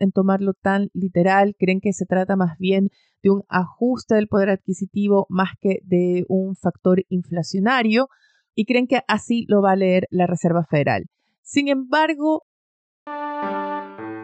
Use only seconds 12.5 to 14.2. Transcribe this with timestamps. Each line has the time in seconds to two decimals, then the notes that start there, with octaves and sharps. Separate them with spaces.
13.07 D4
13.42 G3
13.98 A2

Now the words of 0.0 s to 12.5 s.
en tomarlo tan literal, creen que se trata más bien de un ajuste del poder adquisitivo más que de un factor inflacionario y creen que así lo va a leer la Reserva Federal. Sin embargo,